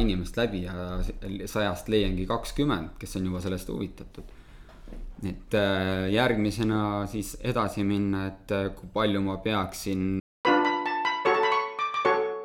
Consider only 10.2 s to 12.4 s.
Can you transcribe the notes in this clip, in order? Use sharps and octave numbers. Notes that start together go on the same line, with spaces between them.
D4 F4 B4 B5
B5
A5
B5
F#4 A4 C#5 C#6
A5
B5
C#6
D6
D6
F#4 A4 C#5 C#6